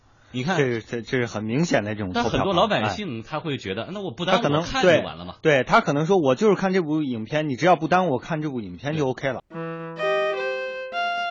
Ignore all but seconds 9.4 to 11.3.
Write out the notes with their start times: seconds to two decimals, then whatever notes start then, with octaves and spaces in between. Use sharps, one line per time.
9.52 E3
9.97 G4 D#5
10.36 C5
10.93 F5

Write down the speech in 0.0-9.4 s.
你看，这是这这是很明显的这种。但很多老百姓他会觉得，那我不耽误看就完了嘛？对他可能说，我就是看这部影片，你只要不耽误我看这部影片就 OK 了。